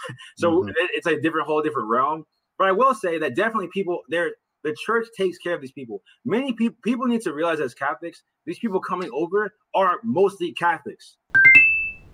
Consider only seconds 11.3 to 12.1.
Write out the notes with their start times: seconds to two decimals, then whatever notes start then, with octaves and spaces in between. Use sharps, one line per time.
11.35 G6
11.45 C7
11.55 E7